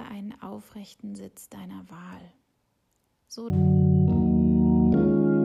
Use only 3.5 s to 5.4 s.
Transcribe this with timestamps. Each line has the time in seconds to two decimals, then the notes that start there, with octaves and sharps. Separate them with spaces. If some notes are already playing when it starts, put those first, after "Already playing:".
Already playing: F#2 D3 F#3
4.08 D#2 D#3 F#3 A#3
4.92 D#3 G#3 C#4 F4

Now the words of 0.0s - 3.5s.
einen aufrechten Sitz deiner Wahl, so